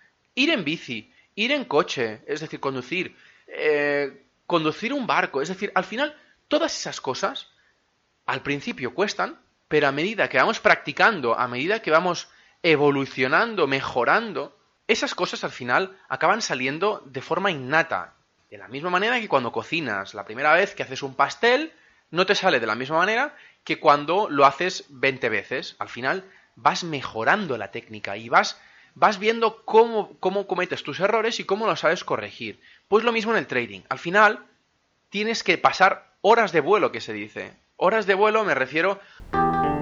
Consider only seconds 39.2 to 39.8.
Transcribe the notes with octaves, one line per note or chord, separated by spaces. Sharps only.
E2 G4
G4
D3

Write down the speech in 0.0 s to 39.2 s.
Ir en bici, ir en coche, es decir, conducir, eh, conducir un barco, es decir, al final todas esas cosas al principio cuestan, pero a medida que vamos practicando, a medida que vamos evolucionando, mejorando, esas cosas al final acaban saliendo de forma innata. De la misma manera que cuando cocinas la primera vez que haces un pastel, no te sale de la misma manera que cuando lo haces 20 veces. Al final vas mejorando la técnica y vas, vas viendo cómo, cómo cometes tus errores y cómo lo sabes corregir. Pues lo mismo en el trading. Al final tienes que pasar horas de vuelo, que se dice. Horas de vuelo me refiero